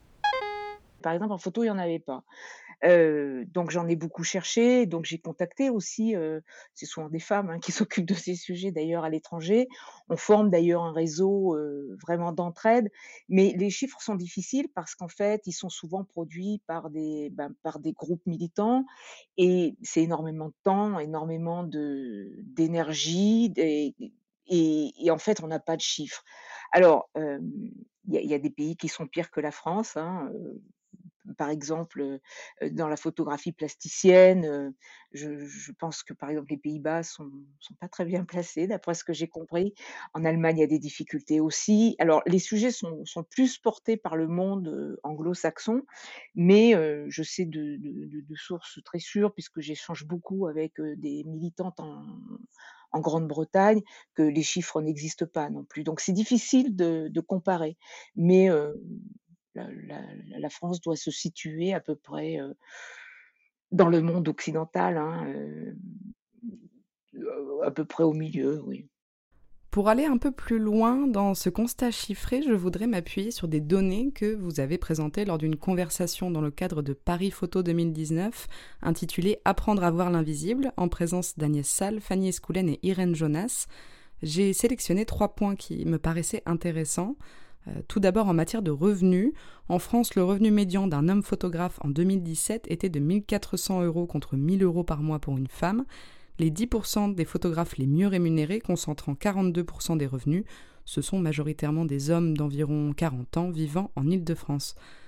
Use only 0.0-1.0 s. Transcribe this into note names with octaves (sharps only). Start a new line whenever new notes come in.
G#5
C5
G#4